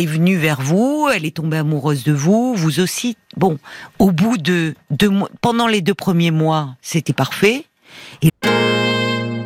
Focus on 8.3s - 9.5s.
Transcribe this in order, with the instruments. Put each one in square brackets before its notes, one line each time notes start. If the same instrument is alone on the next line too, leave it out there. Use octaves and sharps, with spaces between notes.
[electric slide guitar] A#2 [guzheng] G#3 A#4 [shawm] C5